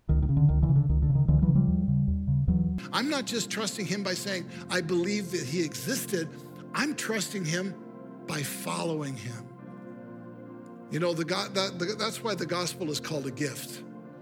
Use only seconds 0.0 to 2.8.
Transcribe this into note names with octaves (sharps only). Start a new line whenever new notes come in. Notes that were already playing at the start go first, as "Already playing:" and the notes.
C#2 D#3
D#3
C#3
D3
C#2 D#3
D3 E3
C#3
D3
C#2 D#3
D3
C#3
D#3
C#2 D3 E3
E3 F#3
C#3
F3 G3
D#2
C#3
D#2
C#3
D#2 E3 F#3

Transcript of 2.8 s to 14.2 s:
I'm not just trusting Him by saying, I believe that He existed, I'm trusting Him by following Him. You know, the, that, the, that's why the gospel is called a gift,